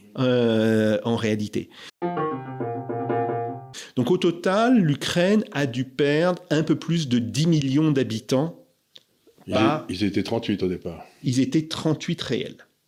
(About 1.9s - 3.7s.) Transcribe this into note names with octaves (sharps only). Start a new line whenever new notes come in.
F3
D#3
C3
C3
A#2
C3
A#2
C3
A#2
C3
A#2
C3